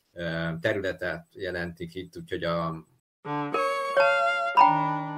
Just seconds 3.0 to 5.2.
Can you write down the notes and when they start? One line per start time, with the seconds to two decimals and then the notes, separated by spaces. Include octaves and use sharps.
3.24 D3
3.54 A#4 C#5 C#6
3.97 C#5 F5 A5
4.57 D#3 D4 G5 A#5 B5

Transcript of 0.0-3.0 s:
területet jelentik itt, úgyhogy a